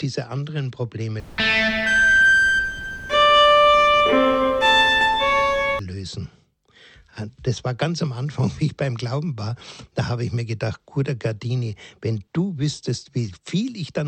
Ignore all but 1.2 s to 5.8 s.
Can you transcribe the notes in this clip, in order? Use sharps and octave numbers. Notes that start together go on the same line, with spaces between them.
A3
G6
D5
C4
A5
C#5